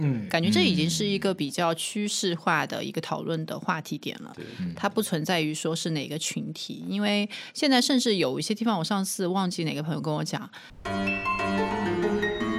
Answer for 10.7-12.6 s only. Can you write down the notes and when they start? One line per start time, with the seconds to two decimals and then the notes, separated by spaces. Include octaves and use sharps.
10.85 G2
11.07 E7
11.25 C6
11.39 G2
11.58 A4
11.71 G#2
11.86 F3
12.02 G#3
12.22 A#6
12.40 A2